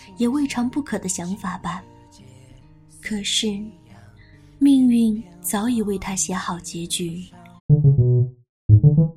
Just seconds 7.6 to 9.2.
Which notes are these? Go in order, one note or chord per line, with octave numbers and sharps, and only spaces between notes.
D3
C#3
B2
G#2
D3
E3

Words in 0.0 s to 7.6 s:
也未尝不可的想法吧。可是，命运早已为他写好结局，